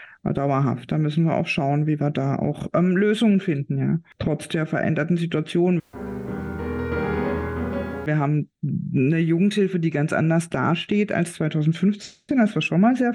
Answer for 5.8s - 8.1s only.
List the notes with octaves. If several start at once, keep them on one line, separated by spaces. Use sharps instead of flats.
C#2 B2 G3
E2 D#3 G3
E2 B2 G#3 A#4
A#4
D#2 D#3 G3 A#4
G#4
B3
E2 B2 G#3 C#4
A#2 G3 B3
C#4
C#3